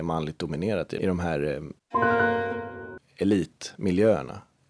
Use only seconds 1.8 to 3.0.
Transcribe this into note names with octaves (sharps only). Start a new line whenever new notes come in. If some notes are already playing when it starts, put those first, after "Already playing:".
A#3 C6
F#6
F6
F#6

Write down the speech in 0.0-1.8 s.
är manligt dominerat i de här eh,